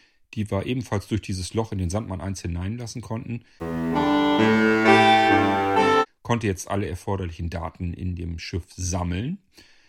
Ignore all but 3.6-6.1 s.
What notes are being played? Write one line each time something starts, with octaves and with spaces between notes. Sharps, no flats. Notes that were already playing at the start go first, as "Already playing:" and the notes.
Already playing: E2
D3 G3 D4
A2
A3 E4 G4
G2
D3 C4 A4